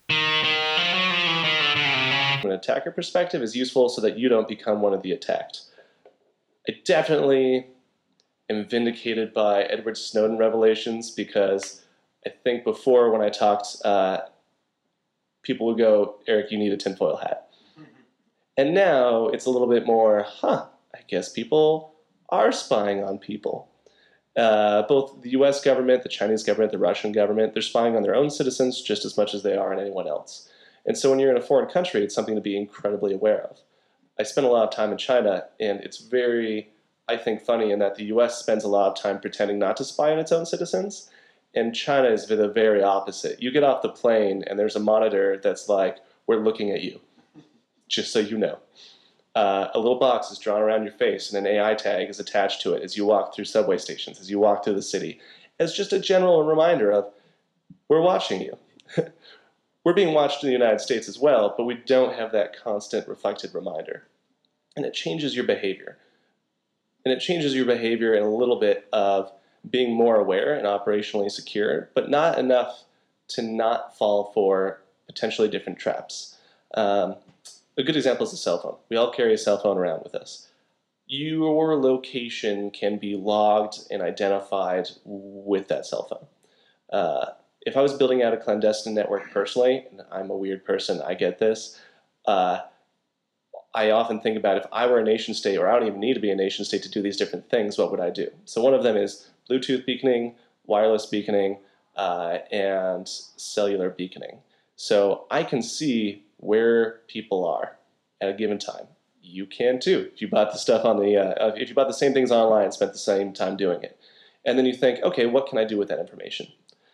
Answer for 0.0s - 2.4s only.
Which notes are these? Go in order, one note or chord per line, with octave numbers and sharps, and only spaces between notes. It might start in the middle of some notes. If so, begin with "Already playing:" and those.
D#3
D#3
F3
F#3
F3
E3
D#3
D3
D3
C#3
C3
C#3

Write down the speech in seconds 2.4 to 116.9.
an attacker perspective is useful so that you don't become one of the attacked. I definitely am vindicated by Edward Snowden revelations because I think before when I talked, uh, people would go, Eric, you need a tinfoil hat. And now it's a little bit more, huh, I guess people are spying on people. Uh, both the US government, the Chinese government, the Russian government, they're spying on their own citizens just as much as they are on anyone else. And so when you're in a foreign country, it's something to be incredibly aware of. I spent a lot of time in China, and it's very, I think, funny in that the US spends a lot of time pretending not to spy on its own citizens and China is the very opposite. You get off the plane and there's a monitor that's like, "We're looking at you," just so you know. Uh, a little box is drawn around your face, and an AI tag is attached to it as you walk through subway stations, as you walk through the city, as just a general reminder of, "We're watching you." We're being watched in the United States as well, but we don't have that constant reflected reminder, and it changes your behavior. And it changes your behavior in a little bit of being more aware and operationally secure, but not enough to not fall for potentially different traps. Um, a good example is a cell phone. We all carry a cell phone around with us. Your location can be logged and identified with that cell phone. Uh, if I was building out a clandestine network personally, and I'm a weird person, I get this. Uh, I often think about if I were a nation state, or I don't even need to be a nation state to do these different things, what would I do? So one of them is Bluetooth beaconing, wireless beaconing, uh, and cellular beaconing. So I can see where people are at a given time. You can too. If you bought the stuff on the, uh, if you bought the same things online, spent the same time doing it, and then you think, okay, what can I do with that information?